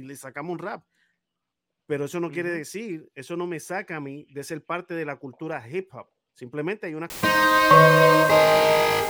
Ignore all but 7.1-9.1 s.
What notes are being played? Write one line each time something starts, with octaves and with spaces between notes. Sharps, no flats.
D#4 C5
D#3 B4
G#4 A#4 D#5